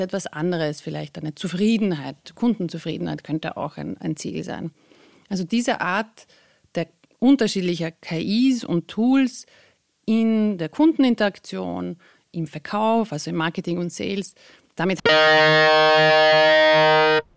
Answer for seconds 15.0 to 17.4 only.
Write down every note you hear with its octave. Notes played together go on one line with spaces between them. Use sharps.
A#4 D#5